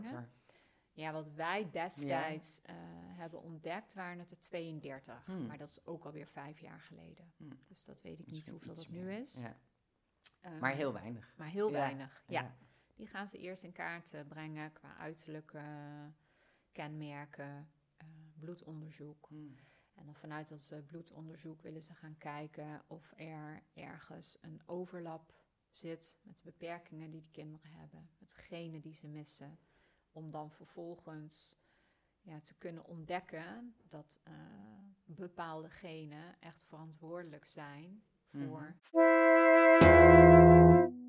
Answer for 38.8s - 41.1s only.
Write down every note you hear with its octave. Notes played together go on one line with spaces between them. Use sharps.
E4 C5 E5
E2 F4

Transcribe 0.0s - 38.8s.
dat er? Ja, wat wij destijds eh, hebben ontdekt waren het er 32, Hmm. maar dat is ook alweer vijf jaar geleden. Hmm. Dus dat weet ik niet hoeveel dat nu is. Ja. Eh, Maar heel weinig. maar heel Ja, weinig, ja. Die gaan ze eerst in kaart eh, brengen qua uiterlijke kenmerken, eh, bloedonderzoek. Hmm. En dan vanuit dat bloedonderzoek willen ze gaan kijken of er ergens een overlap zit met de beperkingen die de kinderen hebben, met de genen die ze missen, om dan vervolgens ja, te kunnen ontdekken dat eh, bepaalde genen echt verantwoordelijk zijn voor Mhm.